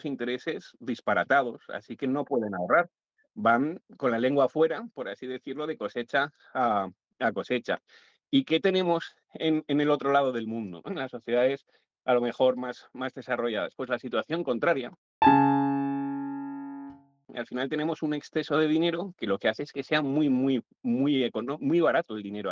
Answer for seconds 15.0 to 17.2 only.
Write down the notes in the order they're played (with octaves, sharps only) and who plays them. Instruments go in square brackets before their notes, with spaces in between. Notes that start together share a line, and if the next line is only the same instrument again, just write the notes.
[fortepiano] C#3 G#5 A5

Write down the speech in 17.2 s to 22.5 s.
Al final tenemos un exceso de dinero que lo que hace es que sea muy, muy, muy, muy barato el dinero